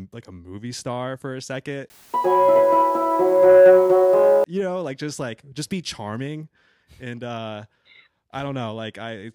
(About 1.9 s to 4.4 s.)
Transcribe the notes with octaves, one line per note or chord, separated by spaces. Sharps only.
B5
F#3 G#5
E4
B4
E4
E4
F#3
F#3
F#3
F#3
G#3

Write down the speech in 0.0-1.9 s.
like a movie star for a second?